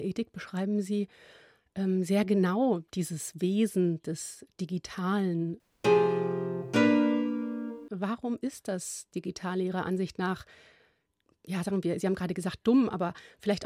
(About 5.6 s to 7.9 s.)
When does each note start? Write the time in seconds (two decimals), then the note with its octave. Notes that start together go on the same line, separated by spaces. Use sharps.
5.84 C3 F3 G4 G#4
6.73 A#3 D4 A#4 B4